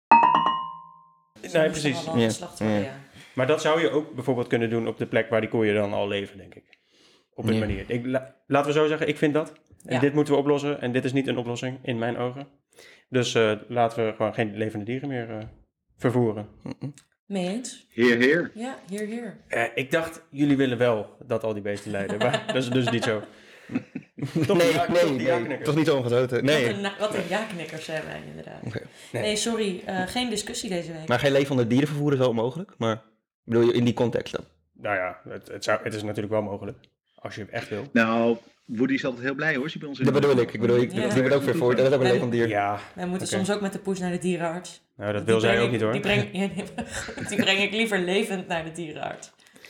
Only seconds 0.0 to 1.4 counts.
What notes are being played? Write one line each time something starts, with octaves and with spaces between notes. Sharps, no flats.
A#5
B5
C6
C6